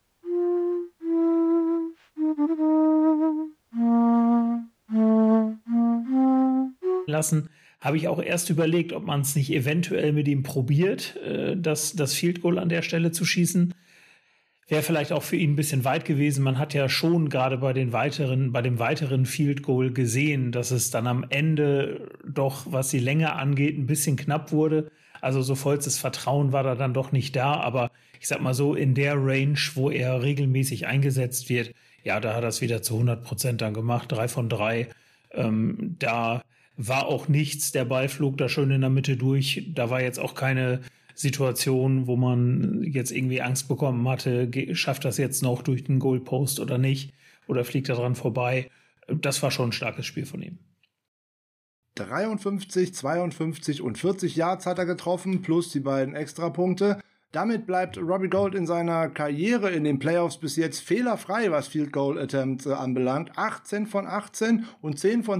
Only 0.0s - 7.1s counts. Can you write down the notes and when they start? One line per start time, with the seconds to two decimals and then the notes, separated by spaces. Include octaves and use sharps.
0.24 F4
1.01 E4
2.18 D#4
2.37 D4
2.48 E4
2.57 D#4
3.73 A#3
4.90 A3
5.67 A#3
6.05 C4
6.83 F#4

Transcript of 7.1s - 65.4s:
lassen, habe ich auch erst überlegt, ob man es nicht eventuell mit ihm probiert, äh, das, das Field Goal an der Stelle zu schießen. Wäre vielleicht auch für ihn ein bisschen weit gewesen. Man hat ja schon gerade bei den weiteren, bei dem weiteren Field Goal gesehen, dass es dann am Ende doch, was die Länge angeht, ein bisschen knapp wurde. Also so vollstes Vertrauen war da dann doch nicht da, aber ich sag mal so in der Range, wo er regelmäßig eingesetzt wird, ja, da hat er es wieder zu 100 Prozent dann gemacht, drei von drei. Ähm, da war auch nichts, der Ball flog da schön in der Mitte durch. Da war jetzt auch keine Situation, wo man jetzt irgendwie Angst bekommen hatte, schafft das jetzt noch durch den Goalpost oder nicht, oder fliegt er dran vorbei. Das war schon ein starkes Spiel von ihm. 53, 52 und 40 Yards hat er getroffen, plus die beiden Extrapunkte. Damit bleibt Robbie Gold in seiner Karriere in den Playoffs bis jetzt fehlerfrei, was Field Goal Attempts äh, anbelangt. 18 von 18 und 10 von